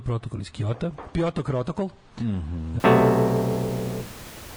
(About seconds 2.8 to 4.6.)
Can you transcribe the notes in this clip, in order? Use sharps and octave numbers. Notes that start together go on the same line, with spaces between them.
B1 C3 A3 F#4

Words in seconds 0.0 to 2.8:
protokol iz Kijota. Kyoto protokol. Mhm.